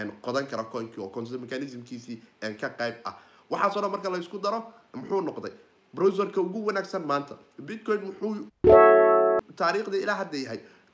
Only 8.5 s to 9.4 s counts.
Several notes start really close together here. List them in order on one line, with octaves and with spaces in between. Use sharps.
F#4 A4 E5 C#5